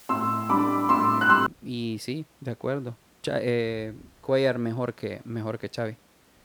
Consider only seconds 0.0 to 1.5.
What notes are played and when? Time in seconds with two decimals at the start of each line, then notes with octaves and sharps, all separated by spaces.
0.09 A2 C6 E6
0.49 G3 D4 B5 D6
0.89 A2 C6 E6
1.21 F#6
1.29 G3 C6 E6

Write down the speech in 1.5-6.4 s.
y sí, de acuerdo. eh, Cuellar mejor que, mejor que Xavi.